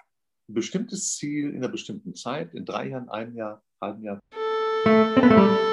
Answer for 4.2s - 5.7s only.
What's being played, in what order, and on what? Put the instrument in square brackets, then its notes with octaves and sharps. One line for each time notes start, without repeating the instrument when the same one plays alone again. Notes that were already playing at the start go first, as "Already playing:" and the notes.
[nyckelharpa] A4
[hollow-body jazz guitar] A3
C4
B3
A3
[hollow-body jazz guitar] G3 [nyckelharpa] A4